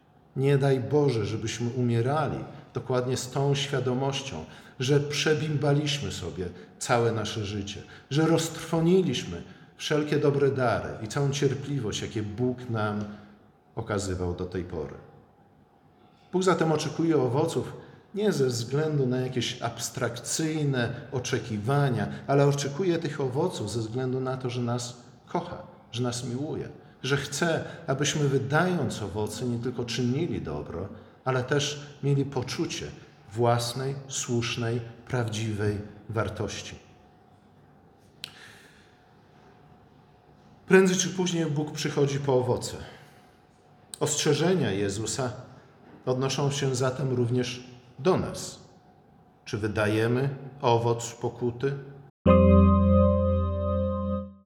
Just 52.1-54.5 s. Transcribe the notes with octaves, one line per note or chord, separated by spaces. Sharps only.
F2 G3 C5 D5 C6 D#6